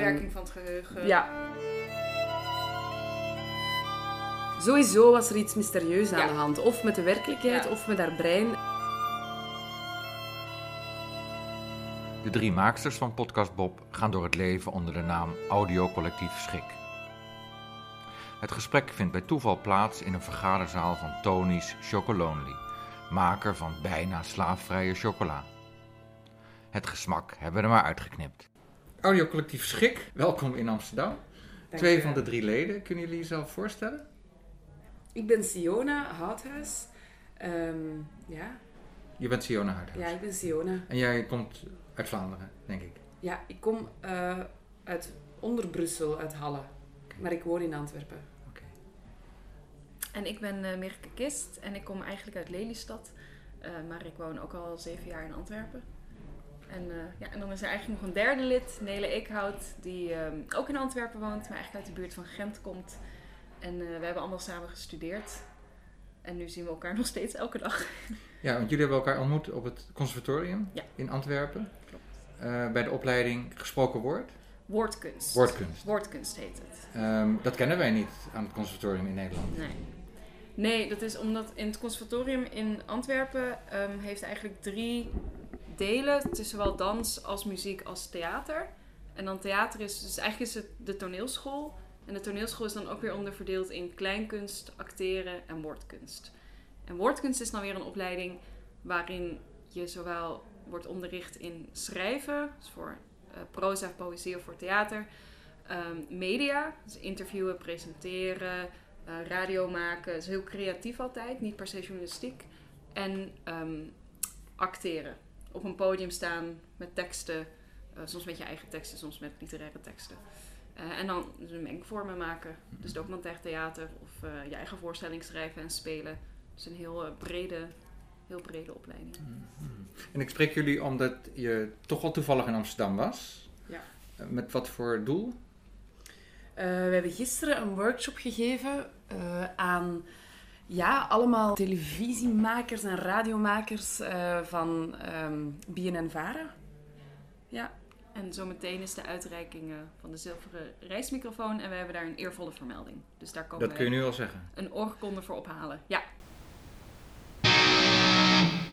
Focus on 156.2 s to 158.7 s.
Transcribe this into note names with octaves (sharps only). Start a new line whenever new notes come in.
F#3 D#4